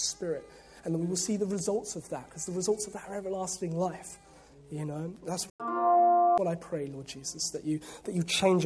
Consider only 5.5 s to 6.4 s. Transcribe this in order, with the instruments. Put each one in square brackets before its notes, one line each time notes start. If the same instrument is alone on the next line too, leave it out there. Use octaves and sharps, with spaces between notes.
[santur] A#3
F4
C4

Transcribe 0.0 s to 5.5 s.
spirit. And we will see the results of that because the results of that are everlasting life. You know, that's